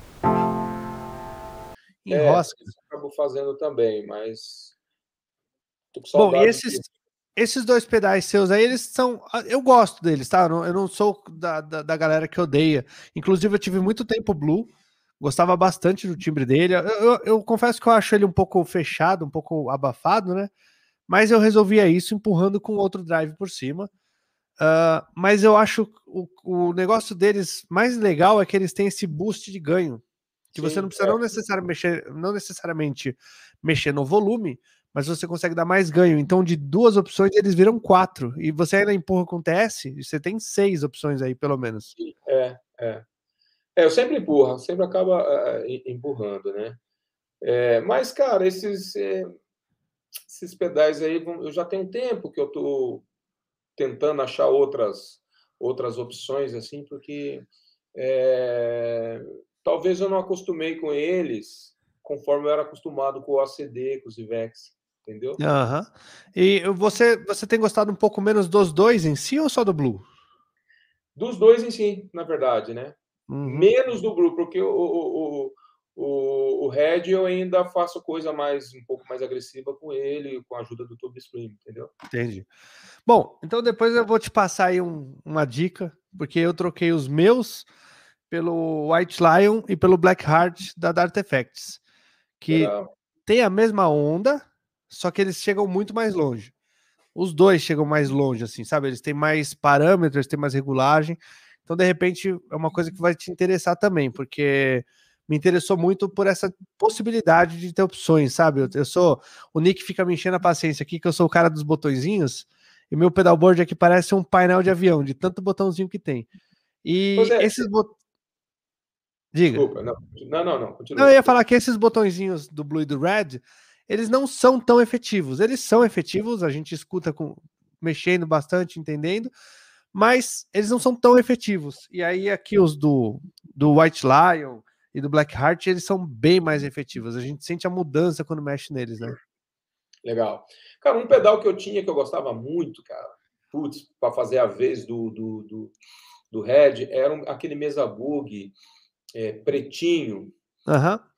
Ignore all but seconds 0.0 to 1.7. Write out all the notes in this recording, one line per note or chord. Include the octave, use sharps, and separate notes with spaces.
C3 F3 A3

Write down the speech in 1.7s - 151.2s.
enrosca. É, acabo fazendo também, mas. Bom, e esses, esses dois pedais seus aí, eles são. Eu gosto deles, tá? Eu não, eu não sou da, da, da, galera que odeia. Inclusive, eu tive muito tempo Blue, gostava bastante do timbre dele. Eu, eu, eu confesso que eu acho ele um pouco fechado, um pouco abafado, né? Mas eu resolvia isso empurrando com outro drive por cima. Uh, mas eu acho o, o negócio deles mais legal é que eles têm esse boost de ganho. Que Sim, você não precisa é. não, necessariamente mexer, não necessariamente mexer no volume, mas você consegue dar mais ganho. Então, de duas opções, eles viram quatro. E você ainda empurra com TS, você tem seis opções aí, pelo menos. É, é. é eu sempre empurro, sempre acaba uh, empurrando, né? É, mas, cara, esses, é, esses pedais aí, eu já tenho tempo que eu tô tentando achar outras outras opções assim, porque é, talvez eu não acostumei com eles conforme eu era acostumado com o ACD, com os IVEX. Entendeu? Uhum. E você, você tem gostado um pouco menos dos dois em si ou só do Blue? Dos dois em si, na verdade, né? Uhum. Menos do Blue, porque o, o, o, o Red eu ainda faço coisa mais um pouco mais agressiva com ele, com a ajuda do Tube Stream, entendeu? Entendi. Bom, então depois eu vou te passar aí um, uma dica, porque eu troquei os meus pelo White Lion e pelo Black Heart da Dart Effects, que Legal. tem a mesma onda, só que eles chegam muito mais longe. Os dois chegam mais longe, assim, sabe? Eles têm mais parâmetros, têm mais regulagem. Então, de repente, é uma coisa que vai te interessar também, porque me interessou muito por essa possibilidade de ter opções, sabe? Eu, eu, sou. O Nick fica me enchendo a paciência aqui, que eu sou o cara dos botõezinhos, e meu pedalboard aqui parece um painel de avião, de tanto botãozinho que tem. E é, esses botões. Diga. Desculpa, não, não, não, não, não. Eu ia falar que esses botõezinhos do Blue e do Red eles não são tão efetivos. Eles são efetivos, a gente escuta com mexendo bastante, entendendo, mas eles não são tão efetivos. E aí aqui os do, do White Lion e do Black Heart, eles são bem mais efetivos. A gente sente a mudança quando mexe neles, né? Legal. Cara, um pedal que eu tinha que eu gostava muito, cara, putz, para fazer a vez do, do, do, do Red, era um, aquele mesa bug é, pretinho. Uhum.